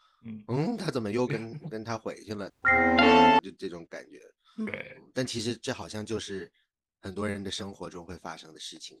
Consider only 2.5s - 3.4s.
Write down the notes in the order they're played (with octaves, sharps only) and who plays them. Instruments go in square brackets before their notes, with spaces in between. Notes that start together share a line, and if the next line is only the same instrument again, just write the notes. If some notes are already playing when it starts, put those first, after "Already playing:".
[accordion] E2 C4 [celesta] F6 A#6 C7
[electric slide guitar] C#4 F5 [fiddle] A4 A5